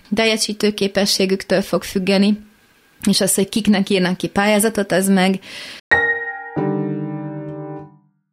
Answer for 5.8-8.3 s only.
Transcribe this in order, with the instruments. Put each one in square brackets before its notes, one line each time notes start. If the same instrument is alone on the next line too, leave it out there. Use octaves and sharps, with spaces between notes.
[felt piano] A#4 G5 G#5 [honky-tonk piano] A#6
[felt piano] D3 D#3 G3